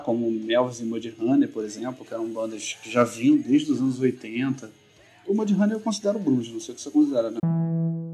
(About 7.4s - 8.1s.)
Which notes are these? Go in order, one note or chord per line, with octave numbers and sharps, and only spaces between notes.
E3